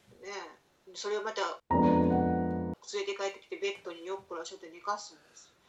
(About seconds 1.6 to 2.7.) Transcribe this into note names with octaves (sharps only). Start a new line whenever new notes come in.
F2 F3 G#3 B3 D4 A#5
F#5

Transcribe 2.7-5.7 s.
連れて帰ってきてベッドによっこらしょって寝かすんです、